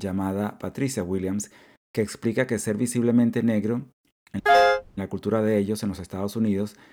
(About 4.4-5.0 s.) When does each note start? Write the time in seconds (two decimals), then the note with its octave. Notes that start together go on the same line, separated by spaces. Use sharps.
4.46 G#4
4.49 F5
4.52 C5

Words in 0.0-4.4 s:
llamada Patricia Williams, que explica que ser visiblemente negro en